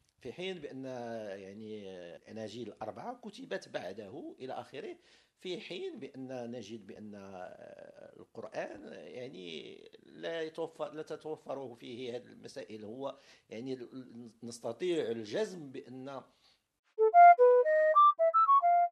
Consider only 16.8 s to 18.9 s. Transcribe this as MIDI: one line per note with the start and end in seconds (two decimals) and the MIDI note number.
16.98 17.07 69
17.13 17.31 77
17.38 17.63 71
17.64 17.91 75
17.95 18.09 86
18.18 18.28 76
18.33 18.44 88
18.47 18.58 85
18.62 18.84 77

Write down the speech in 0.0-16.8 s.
في حين بأن يعني الأناجيل الأربعة كتبت بعده إلى آخره في حين بأن نجد بأن القرآن يعني لا يتوفر لا تتوفر فيه هذه المسائل. هو يعني نستطيع الجزم بأن